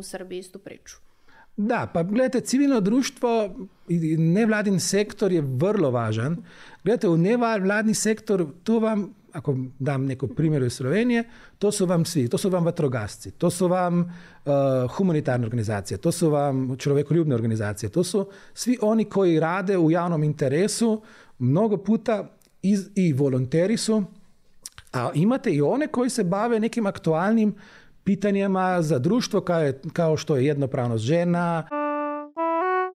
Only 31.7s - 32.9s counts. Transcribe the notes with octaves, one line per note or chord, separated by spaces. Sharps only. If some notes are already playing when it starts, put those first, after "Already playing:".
Already playing: D4
E4
F#4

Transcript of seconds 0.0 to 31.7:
u Srbiji istu priču. Da, pa gledajte, civilno društvo i nevladin sektor je vrlo važan. Gledajte, u nevladni sektor, tu vam ako dam neko primjer iz Slovenije, to su vam svi, to su vam vatrogasci, to su vam uh, humanitarne organizacije, to su vam čovjekoljubne organizacije, to su svi oni koji rade u javnom interesu, mnogo puta iz, i volonteri su, a imate i one koji se bave nekim aktualnim pitanjima za društvo kao, kao što je jednopravnost žena,